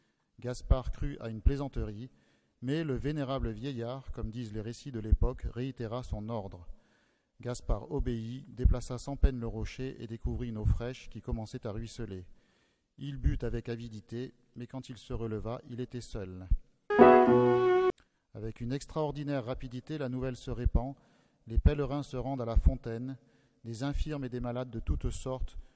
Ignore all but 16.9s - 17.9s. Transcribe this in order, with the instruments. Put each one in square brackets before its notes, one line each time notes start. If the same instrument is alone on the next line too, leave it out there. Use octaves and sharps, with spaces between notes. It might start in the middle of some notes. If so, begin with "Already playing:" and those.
Already playing: [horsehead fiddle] G#4
[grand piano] B3 F#4 E5
[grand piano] B2 [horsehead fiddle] F#4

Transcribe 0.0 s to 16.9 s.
Gaspard crut à une plaisanterie, Mais le vénérable vieillard, comme disent les récits de l'époque, réitéra son ordre. Gaspard obéit, déplaça sans peine le rocher et découvrit une eau fraîche qui commençait à ruisseler. Il but avec avidité, mais quand il se releva, il était seul.